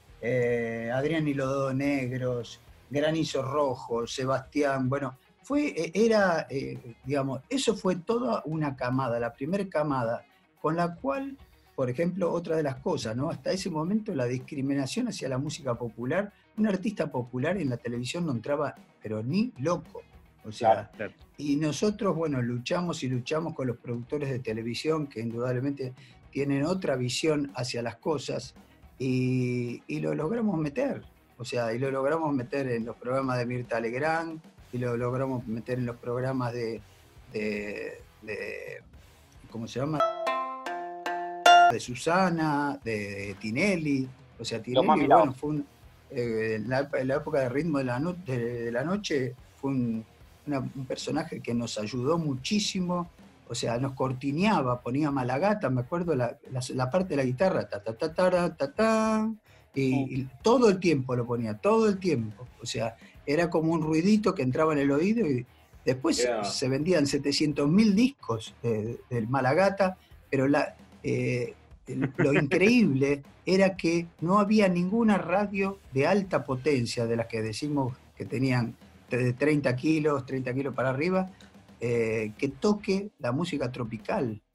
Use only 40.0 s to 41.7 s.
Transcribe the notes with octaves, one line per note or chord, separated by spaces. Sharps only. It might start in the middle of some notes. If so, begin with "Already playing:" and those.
Already playing: F3 E5
C4
F3
F3
F3 F5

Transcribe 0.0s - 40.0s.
eh, Adrián y los Dos Negros, Granizo Rojo, Sebastián, bueno, fue, eh, era, digamos, eso fue toda una camada, la primera camada, con la cual por ejemplo, otra de las cosas, ¿no? Hasta ese momento la discriminación hacia la música popular, un artista popular en la televisión no entraba, pero ni loco. O sea, y nosotros, bueno, luchamos y luchamos con los productores de televisión que indudablemente tienen otra visión hacia las cosas y, lo logramos meter. O sea, y lo logramos meter en los programas de Mirta Legrand y lo logramos meter en los programas de ¿cómo se llama?